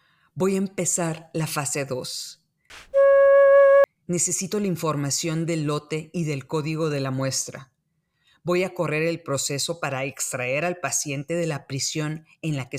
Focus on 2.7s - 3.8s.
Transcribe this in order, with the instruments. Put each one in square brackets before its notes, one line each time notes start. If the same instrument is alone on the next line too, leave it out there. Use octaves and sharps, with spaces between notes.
[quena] C#5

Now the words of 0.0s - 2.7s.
voy a empezar la fase 2.